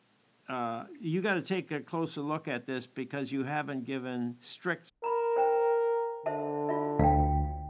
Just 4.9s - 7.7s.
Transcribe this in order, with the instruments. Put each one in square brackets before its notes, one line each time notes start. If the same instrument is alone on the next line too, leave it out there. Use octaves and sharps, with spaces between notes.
[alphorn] A#4 [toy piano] A#5 B5
[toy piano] C5 G5 A#5
[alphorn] D3 [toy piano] C5 E5 A5
[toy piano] F4 E5
[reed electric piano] D2 [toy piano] F5 G5